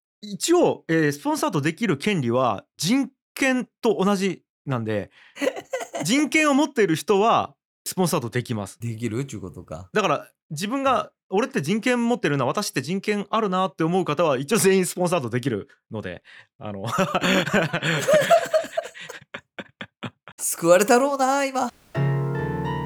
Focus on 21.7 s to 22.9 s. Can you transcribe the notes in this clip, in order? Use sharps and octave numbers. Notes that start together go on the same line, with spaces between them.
C#3 F3 A#3 F4 A#4 E5
D#2 A4
A#5 B5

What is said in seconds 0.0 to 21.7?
一応、えースポンサードできる権利は人権と同じなんで、人権を持っている人はスポンサードできます。できるちゅうことか。だから自分が俺って人権持ってるな私って人権あるなって思う方は一応全員スポンサードできるのであの救われたろうな、今。